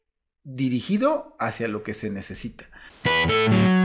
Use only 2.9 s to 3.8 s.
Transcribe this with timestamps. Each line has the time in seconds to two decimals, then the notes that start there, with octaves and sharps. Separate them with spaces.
3.05 E2 B4
3.29 A2 A4
3.51 F#3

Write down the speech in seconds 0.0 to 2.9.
dirigido hacia lo que se necesita.